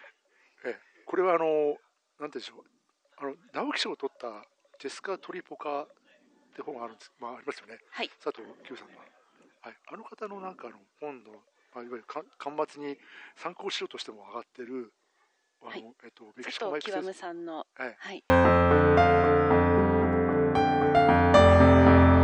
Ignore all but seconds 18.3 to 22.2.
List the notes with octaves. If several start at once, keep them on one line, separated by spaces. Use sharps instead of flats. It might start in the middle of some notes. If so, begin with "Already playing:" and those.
Already playing: F2 C5
F2
D3
D3 F5
D3
F2
G3
F2
D3
D3 G5
D3
F5
F2
F1 D5
C3
F2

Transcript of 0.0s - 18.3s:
えーこれはあのなんてでしょう。あの直木賞を取ったジェスカ・トリポカって本があるんです、まあ、ありますよね。はい。佐藤久さんの、はい、あの方のなんかあの本の、まあ、いわゆるか巻末に参考資料としても上がってるあの、はい。えっと、メキシコマイク佐さんのはい、はい。